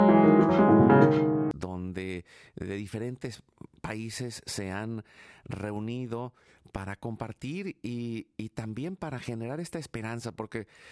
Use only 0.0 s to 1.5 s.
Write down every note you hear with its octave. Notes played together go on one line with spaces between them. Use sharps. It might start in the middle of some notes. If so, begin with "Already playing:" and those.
Already playing: F#3 G#3
E3
D#3
E3
F#3
G#3
A2
B2
C#3
D#3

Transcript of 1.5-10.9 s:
donde de diferentes países se han reunido para compartir y, también para generar esta esperanza, porque